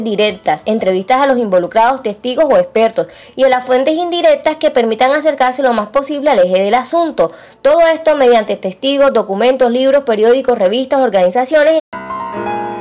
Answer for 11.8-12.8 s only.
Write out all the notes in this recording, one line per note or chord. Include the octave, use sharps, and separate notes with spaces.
C2
C6
A#5
A#2 G#3
G#5